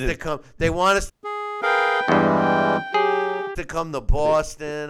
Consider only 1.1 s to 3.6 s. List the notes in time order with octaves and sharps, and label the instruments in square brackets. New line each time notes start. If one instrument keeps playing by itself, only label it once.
[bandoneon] G#4
[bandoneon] G#4 A#4 F5 [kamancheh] B4 G5
[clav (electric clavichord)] E2 G2 [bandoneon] E3 G3 G#3
[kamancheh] G5
[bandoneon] F#3 [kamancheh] G4 [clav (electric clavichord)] G#4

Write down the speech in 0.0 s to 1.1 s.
to come. They want us